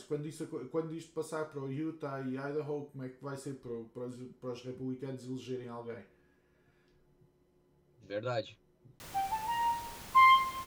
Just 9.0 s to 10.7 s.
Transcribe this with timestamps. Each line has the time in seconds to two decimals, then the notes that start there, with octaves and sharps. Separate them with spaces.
9.14 G5
9.31 A5
9.47 A#5
10.15 C6